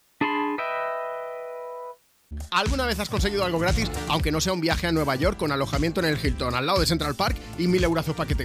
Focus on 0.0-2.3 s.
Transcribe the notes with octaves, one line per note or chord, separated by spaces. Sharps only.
D4 G#4 A5 B5 C6
B4 D#5 E5 G5